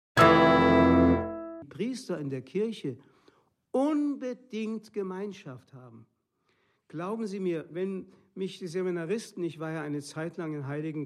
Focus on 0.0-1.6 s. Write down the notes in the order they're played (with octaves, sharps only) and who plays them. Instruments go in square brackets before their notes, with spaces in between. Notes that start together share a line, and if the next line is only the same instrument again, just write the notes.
[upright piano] F1 E6 G#6 [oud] F2 D#3 E3 [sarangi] E4